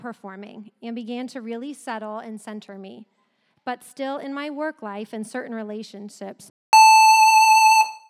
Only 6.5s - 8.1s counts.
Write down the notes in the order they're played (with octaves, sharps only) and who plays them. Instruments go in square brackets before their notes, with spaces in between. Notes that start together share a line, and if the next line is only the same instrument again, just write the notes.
[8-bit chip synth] A5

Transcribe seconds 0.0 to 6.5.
performing and began to really settle and center me. But still, in my work life and certain relationships,